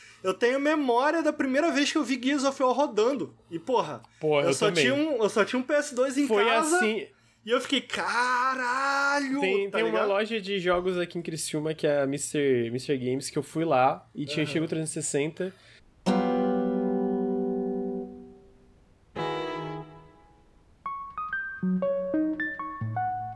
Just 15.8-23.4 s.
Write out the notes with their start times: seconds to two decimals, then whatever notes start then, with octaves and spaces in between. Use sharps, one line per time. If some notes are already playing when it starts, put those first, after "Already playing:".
16.06 F#3 G3 B3 F4 G4
19.16 D#3 E4 F#4 G#4 B4 D5
20.86 C#6
21.18 D#6
21.33 G6
21.63 F#3
21.82 C#5
22.14 D#4
22.40 A6
22.59 C#6
22.81 A2
22.96 F#5